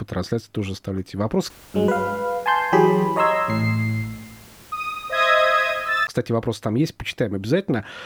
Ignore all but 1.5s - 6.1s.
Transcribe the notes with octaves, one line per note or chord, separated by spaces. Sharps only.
G2 F#3 G#3
B4 F5
G#5 A5 C6 G6
E3 F#3 G4 G#4 B5
C#5 D#5 A#5 C6 E6 G#6
A1 A2 C7
D#6
C5 D#5 E5 D#6 G#6
E6 A6